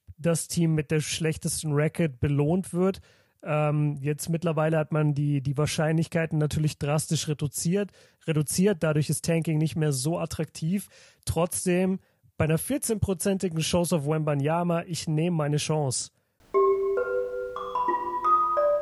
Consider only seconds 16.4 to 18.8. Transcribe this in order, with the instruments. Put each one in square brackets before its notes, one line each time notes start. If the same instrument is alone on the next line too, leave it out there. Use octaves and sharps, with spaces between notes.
[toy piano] G4
B4
D6
B5
F4
D#6
D5